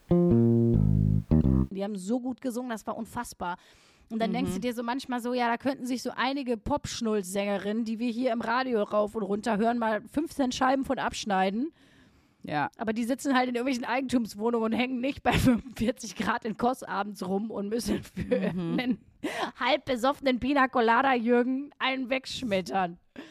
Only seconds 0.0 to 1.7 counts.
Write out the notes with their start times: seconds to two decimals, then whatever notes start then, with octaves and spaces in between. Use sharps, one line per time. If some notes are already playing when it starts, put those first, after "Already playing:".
0.11 F3
0.31 A#2
0.74 G#1
1.31 D#2
1.44 C2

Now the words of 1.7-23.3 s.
Die haben so gut gesungen, das war unfassbar. Und dann Mhm. denkst du dir so manchmal so, ja, da könnten sich so einige Pop-Schnulz-Sängerinnen, die wir hier im Radio rauf und runter hören, mal 15 Scheiben von abschneiden. Ja. Aber die sitzen halt in irgendwelchen Eigentumswohnungen und hängen nicht bei 45 Grad in Kos abends rum und müssen für einen halb besoffenen Pina Colada Jürgen einen wegschmettern.